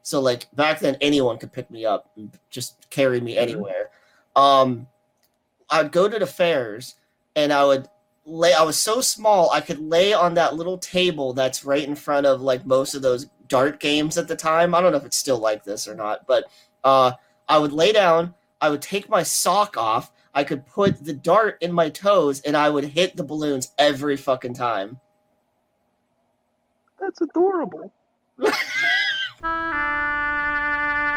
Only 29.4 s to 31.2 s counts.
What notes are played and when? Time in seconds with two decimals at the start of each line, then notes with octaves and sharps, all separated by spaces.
29.43 E4
29.72 D4